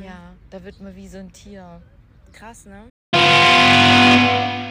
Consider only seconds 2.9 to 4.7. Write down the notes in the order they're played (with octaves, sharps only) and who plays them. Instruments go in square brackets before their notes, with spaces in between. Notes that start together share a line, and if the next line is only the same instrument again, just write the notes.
[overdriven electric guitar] B3 F4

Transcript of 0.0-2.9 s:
ja. Da wird man wie so ein Tier. Krass, ne?